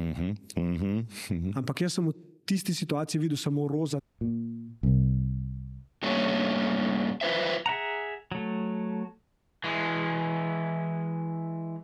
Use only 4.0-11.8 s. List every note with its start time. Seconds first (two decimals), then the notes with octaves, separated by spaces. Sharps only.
4.21 A#2
4.83 C2
6.03 G2 A#2 A3 C#4
7.21 F4 B4 C5 E5
7.66 G#4 E5 F#5 A#5
8.32 F#3 A3
9.64 E3 G#3